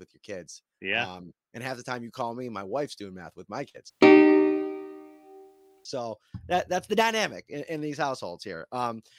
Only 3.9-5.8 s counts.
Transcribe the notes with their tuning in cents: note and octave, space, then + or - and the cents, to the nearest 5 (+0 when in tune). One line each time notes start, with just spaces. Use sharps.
D#4 -25 G4 -25